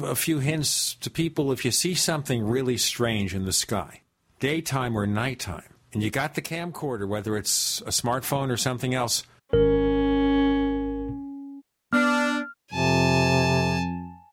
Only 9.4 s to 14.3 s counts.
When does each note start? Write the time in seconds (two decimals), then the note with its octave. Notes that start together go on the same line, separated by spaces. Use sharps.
9.53 G#1 C#4 A#4
11.93 B3 D4 F6
12.73 F2 C3 G#5 A5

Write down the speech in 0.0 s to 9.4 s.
a few hints to people if you see something really strange in the sky, daytime or nighttime, and you got the camcorder, whether it's a smartphone or something else?